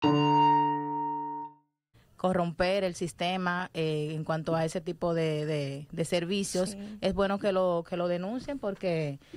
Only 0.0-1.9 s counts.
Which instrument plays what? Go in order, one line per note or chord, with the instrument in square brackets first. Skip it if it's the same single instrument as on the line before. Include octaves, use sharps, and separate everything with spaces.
[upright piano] D3 [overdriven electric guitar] A#5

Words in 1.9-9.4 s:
corromper el sistema eh, en cuanto a ese tipo de, de- de servicios, Sí. es bueno que lo que lo denuncien porque